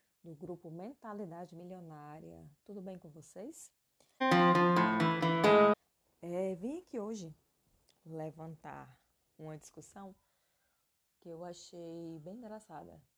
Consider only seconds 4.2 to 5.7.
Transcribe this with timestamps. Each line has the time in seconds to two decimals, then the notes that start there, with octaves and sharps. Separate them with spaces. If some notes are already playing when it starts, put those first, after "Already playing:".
Already playing: C4
4.31 F3
4.55 F3
4.76 A2
5.00 E3
5.22 E3
5.44 A2 G#3